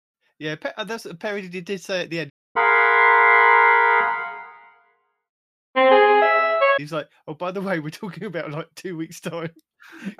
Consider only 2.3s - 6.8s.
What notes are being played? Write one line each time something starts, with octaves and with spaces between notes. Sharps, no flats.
G#4 A#4 F5 F#5 B5 C6
C4
G#4
E5
C#5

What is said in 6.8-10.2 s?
He's like, "Oh, by the way, we're talking about like two weeks time."